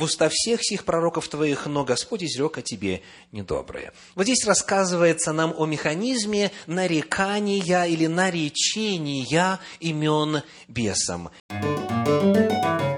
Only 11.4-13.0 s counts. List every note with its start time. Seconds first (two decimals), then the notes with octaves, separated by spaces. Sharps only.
11.50 G#2
11.62 D3
11.77 F#4
11.89 A#2
12.06 D3
12.20 G3
12.34 A3
12.50 F#5
12.63 E3
12.79 C#3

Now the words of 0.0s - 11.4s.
уста всех сих пророков твоих, но Господь изрек о тебе недоброе. Вот здесь рассказывается нам о механизме нарекания или наречения имен бесом,